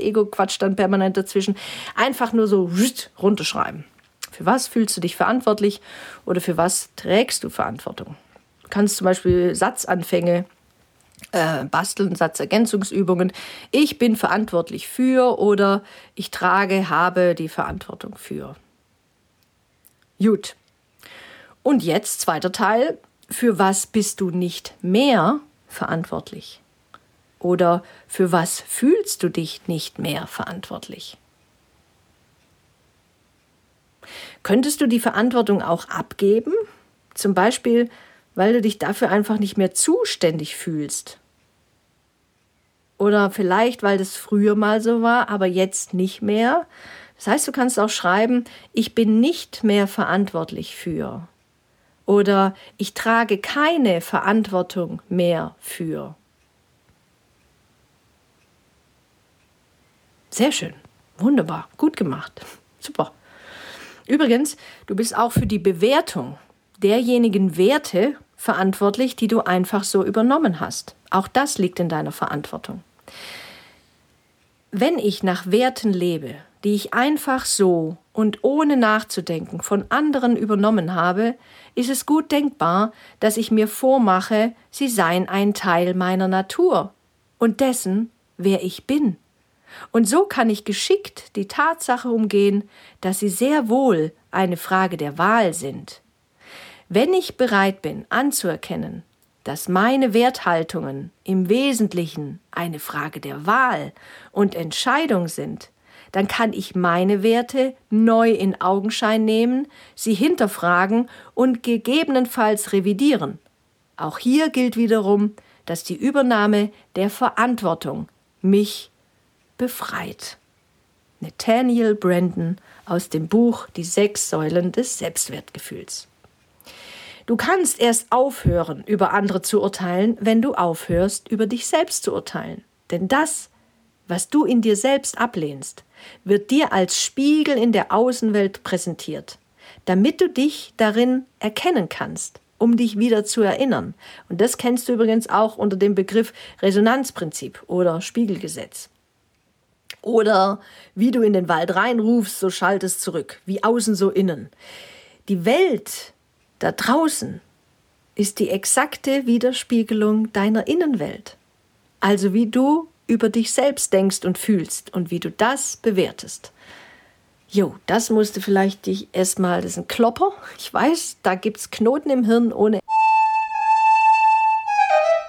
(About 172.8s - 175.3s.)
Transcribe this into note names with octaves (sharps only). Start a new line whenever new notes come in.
A5
G#5
A5
G#5
G5
D#5
E5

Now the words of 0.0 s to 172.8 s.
Ego quatscht dann permanent dazwischen. Einfach nur so runterschreiben. Für was fühlst du dich verantwortlich oder für was trägst du Verantwortung? Du kannst zum Beispiel Satzanfänge äh, basteln, Satzergänzungsübungen. Ich bin verantwortlich für oder ich trage, habe die Verantwortung für. Gut. Und jetzt zweiter Teil. Für was bist du nicht mehr verantwortlich? Oder für was fühlst du dich nicht mehr verantwortlich? Könntest du die Verantwortung auch abgeben? Zum Beispiel, weil du dich dafür einfach nicht mehr zuständig fühlst. Oder vielleicht, weil das früher mal so war, aber jetzt nicht mehr. Das heißt, du kannst auch schreiben, ich bin nicht mehr verantwortlich für oder ich trage keine Verantwortung mehr für. Sehr schön, wunderbar, gut gemacht, super. Übrigens, du bist auch für die Bewertung derjenigen Werte verantwortlich, die du einfach so übernommen hast. Auch das liegt in deiner Verantwortung. Wenn ich nach Werten lebe, die ich einfach so und ohne nachzudenken von anderen übernommen habe, ist es gut denkbar, dass ich mir vormache, sie seien ein Teil meiner Natur und dessen, wer ich bin. Und so kann ich geschickt die Tatsache umgehen, dass sie sehr wohl eine Frage der Wahl sind. Wenn ich bereit bin anzuerkennen, dass meine Werthaltungen im Wesentlichen eine Frage der Wahl und Entscheidung sind, dann kann ich meine Werte neu in Augenschein nehmen, sie hinterfragen und gegebenenfalls revidieren. Auch hier gilt wiederum, dass die Übernahme der Verantwortung mich befreit. Nathaniel Brandon aus dem Buch Die sechs Säulen des Selbstwertgefühls. Du kannst erst aufhören, über andere zu urteilen, wenn du aufhörst, über dich selbst zu urteilen. Denn das, was du in dir selbst ablehnst, wird dir als Spiegel in der Außenwelt präsentiert, damit du dich darin erkennen kannst, um dich wieder zu erinnern. Und das kennst du übrigens auch unter dem Begriff Resonanzprinzip oder Spiegelgesetz. Oder wie du in den Wald reinrufst, so schallt es zurück, wie außen so innen. Die Welt da draußen ist die exakte Widerspiegelung deiner Innenwelt. Also wie du über dich selbst denkst und fühlst und wie du das bewertest. Jo, das musste vielleicht dich erstmal, das ist ein Klopper. Ich weiß, da gibt es Knoten im Hirn ohne